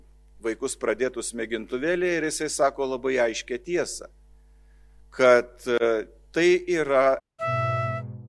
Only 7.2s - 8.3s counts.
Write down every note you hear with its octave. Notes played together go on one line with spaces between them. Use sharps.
G#2 B2 E5